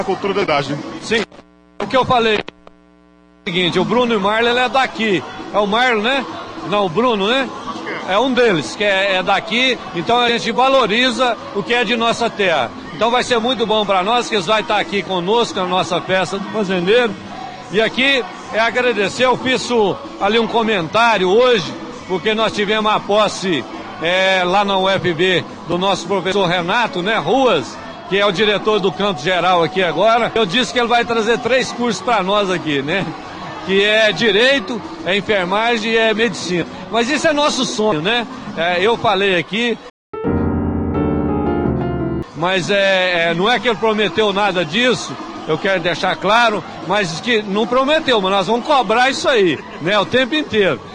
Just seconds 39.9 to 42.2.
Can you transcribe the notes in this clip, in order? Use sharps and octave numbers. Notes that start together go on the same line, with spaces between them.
A4
F1 D#2 D3 F#3 A#4
F1 D#2 D3 F#3 A4
G#4
F4
D2 C3 F3 F#4
F4
E4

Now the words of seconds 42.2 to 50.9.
mas é, é, não é que ele prometeu nada disso, eu quero deixar claro, mas que não prometeu, mas nós vamos cobrar isso aí, né, o tempo inteiro.